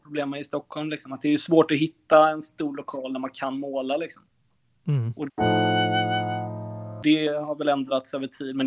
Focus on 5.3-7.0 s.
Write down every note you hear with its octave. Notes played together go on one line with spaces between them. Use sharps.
A2 F3 A3 D#4 F#5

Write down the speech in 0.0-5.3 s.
problem med i Stockholm liksom. Att det är svårt att hitta en stor lokal där man kan måla liksom. Mm. Och